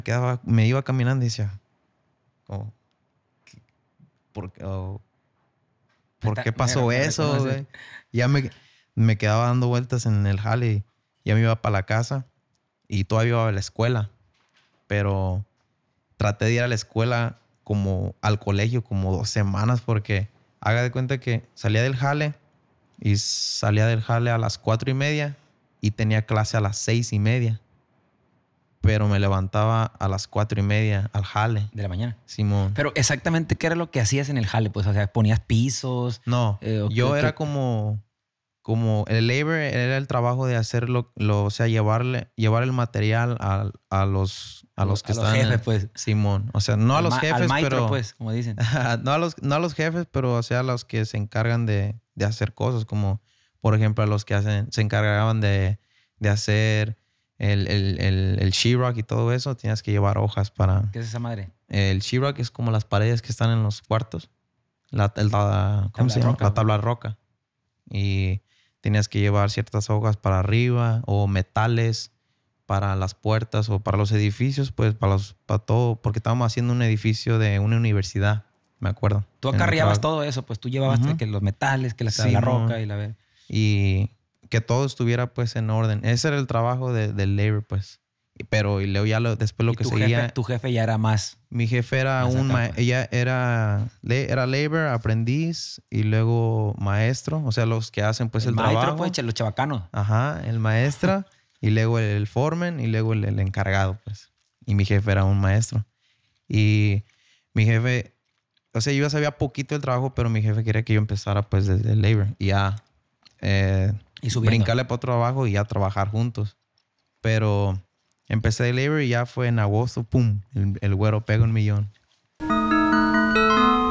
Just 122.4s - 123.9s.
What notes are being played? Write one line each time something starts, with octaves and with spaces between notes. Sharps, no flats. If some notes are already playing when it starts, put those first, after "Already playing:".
Already playing: D#4
A3 D#6
D#4 E6
A3 F#6
A3 F#6
F#6
A4 E6
C6
B3 D#6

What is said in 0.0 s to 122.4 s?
quedaba, me iba caminando y decía, ¿qué- ¿por qué, oh, ¿por Está- qué pasó me- me eso, güey? Ya me, me quedaba dando vueltas en el jale y ya me iba para la casa y todavía iba a la escuela. Pero traté de ir a la escuela como al colegio como dos semanas porque haga de cuenta que salía del jale y salía del jale a las cuatro y media y tenía clase a las seis y media. Pero me levantaba a las cuatro y media al jale, De la mañana. Simón. Pero exactamente, ¿qué era lo que hacías en el jale? Pues, o sea, ponías pisos. No, Eh, yo era como, como el labor era el trabajo de hacerlo, lo, o sea, llevarle, llevar el material a, a los, a los los- que a los están. en- jefes, pues. Simón, o sea, no a los ma- jefes, al maestro, pero pues, como dicen. no a los, no a los jefes, pero o sea, a los que se encargan de, de hacer cosas, como por ejemplo a los que hacen, se encargaban de, de hacer el, el, el, el sheetrock y todo eso, tenías que llevar hojas para, ¿Qué es esa madre? el sheetrock es como las paredes que están en los cuartos. La, el- la- ¿cómo Tabla se llama? roca, La tabla roca. Y tenías que llevar ciertas hojas para arriba o metales para las puertas o para los edificios, pues para, los, para todo, porque estábamos haciendo un edificio de una universidad, me acuerdo. Tú acarreabas todo eso, pues tú llevabas que los metales, que la, Sí, la roca y la. Y que todo estuviera pues en orden. Ese era el trabajo de- del labor, pues. Pero y luego ya lo- después lo Y que tu seguía... Jefe, tu jefe ya era más. Mi jefe era Más un ma- pues. ella era era labor, aprendiz y luego maestro, o sea, los que hacen pues el, maestro, trabajo. pues, los chavacanos. Ajá, el maestro y luego el, el foreman y luego el, el encargado, pues. Y mi jefe era un maestro. Y mi jefe, o sea, yo ya sabía poquito del trabajo, pero mi jefe quería que yo empezara pues desde el labor y ya eh, Y brincarle para otro trabajo y ya trabajar juntos. Pero empecé de labor y ya fue en agosto, pum, el, el güero pega un millón.